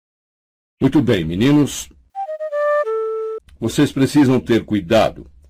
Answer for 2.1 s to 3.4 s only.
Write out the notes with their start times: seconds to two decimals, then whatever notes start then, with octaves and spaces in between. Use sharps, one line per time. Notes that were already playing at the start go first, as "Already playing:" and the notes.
2.16 G5
2.27 D#5
2.39 D#5
2.51 D5
2.85 A4